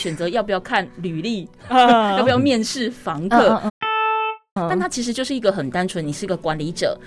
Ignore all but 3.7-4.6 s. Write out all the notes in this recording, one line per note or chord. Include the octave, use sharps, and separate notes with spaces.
A4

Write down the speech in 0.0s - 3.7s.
选择要不要看履历， 要不要面试房客？